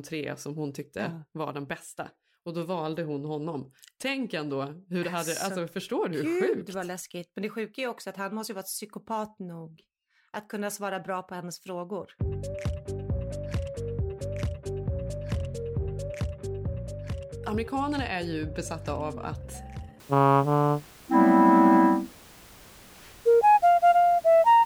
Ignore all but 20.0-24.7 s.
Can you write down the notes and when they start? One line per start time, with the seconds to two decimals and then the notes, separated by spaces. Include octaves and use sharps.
20.11 C#3
20.45 D3
21.11 F#3 G3 A3 B3 C4 E4
23.26 A#4
23.42 G#5
23.62 F5
23.82 F5
23.94 F5
24.24 E5
24.45 A#5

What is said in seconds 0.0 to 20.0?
tre som hon tyckte Ja. var den bästa. Och då valde hon honom. Tänk ändå hur det hade, Alltså, alltså förstår du hur Gud sjukt? vad läskigt. Men det sjuka är också att han måste ju vara psykopat nog att kunna svara bra på hennes frågor. Amerikanerna är ju besatta av att